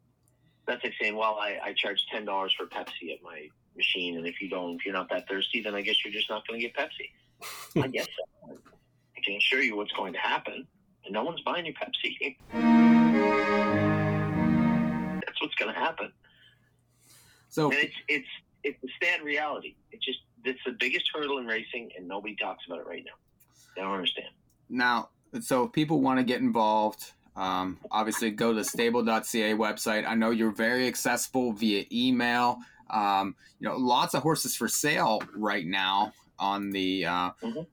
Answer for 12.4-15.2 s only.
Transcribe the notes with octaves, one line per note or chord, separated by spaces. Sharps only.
E3 A#3 D#4 A#4
G#3 D#4 G#4 C#5
G#2 D#3 G#3
E2 D#3 F#3 A#3 D#4
D#3 F#3